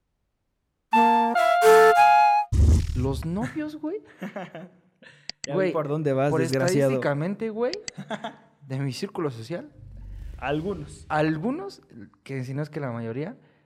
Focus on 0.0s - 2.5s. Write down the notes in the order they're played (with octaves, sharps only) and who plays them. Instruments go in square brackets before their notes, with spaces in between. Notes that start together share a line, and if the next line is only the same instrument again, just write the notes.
[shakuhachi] A#3 [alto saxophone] A5
[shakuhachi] E5 [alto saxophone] F5
[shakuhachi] A4
G#5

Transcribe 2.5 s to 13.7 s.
Los novios, güey. Güey, por dónde vas, por desgraciado. estadísticamente, güey, de mi círculo social, Algunos. algunos, que si no es que la mayoría,